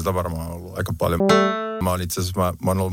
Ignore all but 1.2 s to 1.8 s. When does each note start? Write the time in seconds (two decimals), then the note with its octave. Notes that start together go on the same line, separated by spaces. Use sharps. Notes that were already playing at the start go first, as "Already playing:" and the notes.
Already playing: G3
1.29 A3